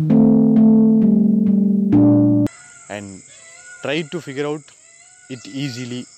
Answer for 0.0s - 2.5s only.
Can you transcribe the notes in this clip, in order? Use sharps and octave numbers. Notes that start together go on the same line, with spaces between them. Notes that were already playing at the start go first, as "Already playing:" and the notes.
Already playing: D#3
A3 C4
A3
G3
G3
A#2 D4